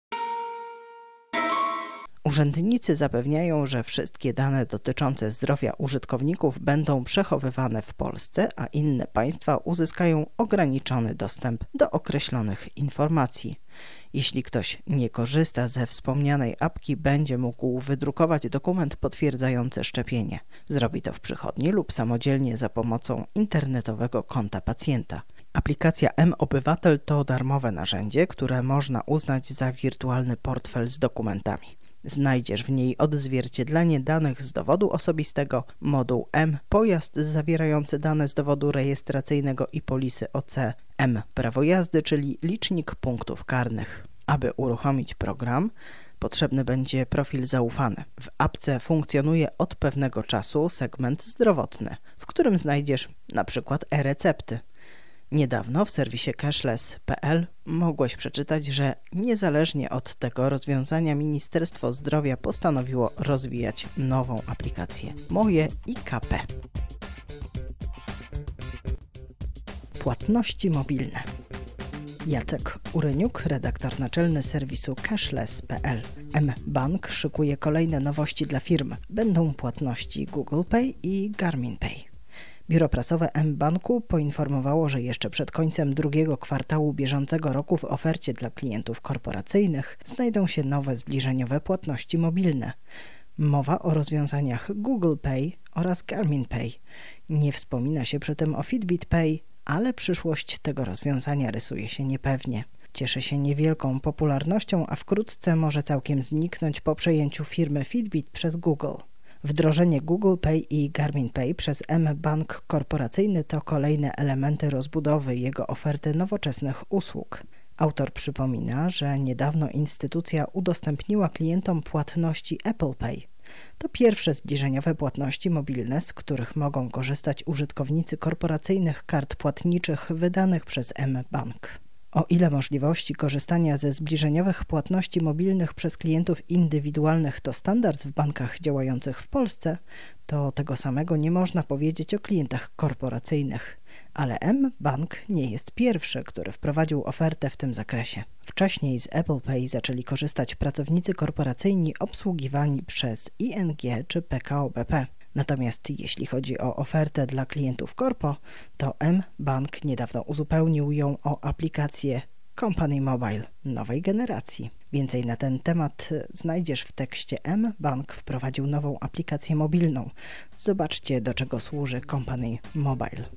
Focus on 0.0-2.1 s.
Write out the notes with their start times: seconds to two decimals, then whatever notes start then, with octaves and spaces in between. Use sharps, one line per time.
0.12 A#4
1.33 D#4 E4 C5 E5
1.49 C6 C#6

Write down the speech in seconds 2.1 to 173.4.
Urzędnicy zapewniają, że wszystkie dane dotyczące zdrowia użytkowników będą przechowywane w Polsce, a inne państwa uzyskają ograniczony dostęp do określonych informacji. Jeśli ktoś nie korzysta ze wspomnianej apki, będzie mógł wydrukować dokument potwierdzający szczepienie. Zrobi to w przychodni lub samodzielnie za pomocą internetowego konta pacjenta. Aplikacja M-Obywatel to darmowe narzędzie, które można uznać za wirtualny portfel z dokumentami. Znajdziesz w niej odzwierciedlenie danych z dowodu osobistego, moduł M, pojazd zawierający dane z dowodu rejestracyjnego i polisy OC, M, prawo jazdy, czyli licznik punktów karnych. Aby uruchomić program, potrzebny będzie profil zaufany. W apce funkcjonuje od pewnego czasu segment zdrowotny, w którym znajdziesz np. e-recepty. Niedawno w serwisie cashless.pl mogłeś przeczytać, że niezależnie od tego rozwiązania Ministerstwo Zdrowia postanowiło rozwijać nową aplikację Moje IKP. Płatności mobilne. Jacek Uryniuk, redaktor naczelny serwisu cashless.pl. M-Bank szykuje kolejne nowości dla firm. Będą płatności Google Pay i Garmin Pay. Biuro prasowe M-Banku poinformowało, że jeszcze przed końcem drugiego kwartału bieżącego roku w ofercie dla klientów korporacyjnych znajdą się nowe zbliżeniowe płatności mobilne. Mowa o rozwiązaniach Google Pay oraz Garmin Pay. Nie wspomina się przy tym o Fitbit Pay, ale przyszłość tego rozwiązania rysuje się niepewnie. Cieszy się niewielką popularnością, a wkrótce może całkiem zniknąć po przejęciu firmy Fitbit przez Google. Wdrożenie Google Pay i Garmin Pay przez M-Bank Korporacyjny to kolejne elementy rozbudowy jego oferty nowoczesnych usług. Autor przypomina, że niedawno instytucja udostępniła klientom płatności Apple Pay. To pierwsze zbliżeniowe płatności mobilne, z których mogą korzystać użytkownicy korporacyjnych kart płatniczych wydanych przez M-Bank. O ile możliwości korzystania ze zbliżeniowych płatności mobilnych przez klientów indywidualnych to standard w bankach działających w Polsce, to tego samego nie można powiedzieć o klientach korporacyjnych. Ale M-Bank nie jest pierwszy, który wprowadził ofertę w tym zakresie. Wcześniej z Apple Pay zaczęli korzystać pracownicy korporacyjni obsługiwani przez ING czy PKO BP. Natomiast jeśli chodzi o ofertę dla klientów Corpo, to M-Bank niedawno uzupełnił ją o aplikację Company Mobile nowej generacji. Więcej na ten temat znajdziesz w tekście M. Bank wprowadził nową aplikację mobilną. Zobaczcie, do czego służy Company Mobile.